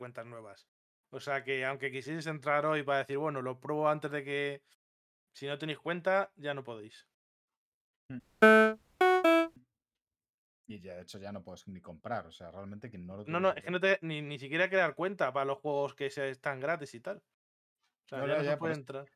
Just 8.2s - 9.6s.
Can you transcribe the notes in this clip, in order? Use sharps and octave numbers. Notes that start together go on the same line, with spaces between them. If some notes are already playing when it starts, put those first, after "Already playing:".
A3
F#4
E4